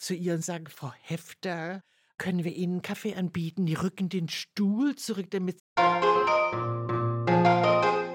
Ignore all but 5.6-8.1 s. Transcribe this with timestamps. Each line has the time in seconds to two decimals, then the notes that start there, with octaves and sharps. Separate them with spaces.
5.77 F3 F4 A#4
6.02 G#4 C5
6.15 C4
6.27 A#4 D#5
6.52 A#2
6.89 A#2
7.27 F3 G#4
7.45 F4 A#4
7.63 C4 A#4 D#5
7.82 G#4 C5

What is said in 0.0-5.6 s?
zu ihr und sagen, Frau Hefter, können wir Ihnen einen Kaffee anbieten? Die rücken den Stuhl zurück, damit